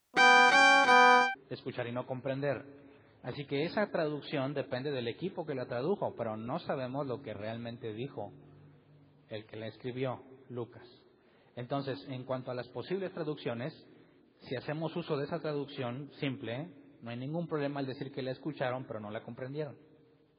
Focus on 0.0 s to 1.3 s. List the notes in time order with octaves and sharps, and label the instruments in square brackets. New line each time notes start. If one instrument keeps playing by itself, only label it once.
[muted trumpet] B3 [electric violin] G5
[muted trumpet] C#4 [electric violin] G5
[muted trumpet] B3 [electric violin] G5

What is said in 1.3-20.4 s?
escuchar y no comprender. Así que esa traducción depende del equipo que la tradujo, pero no sabemos lo que realmente dijo el que la escribió, Lucas. Entonces, en cuanto a las posibles traducciones, si hacemos uso de esa traducción simple, no hay ningún problema al decir que la escucharon, pero no la comprendieron.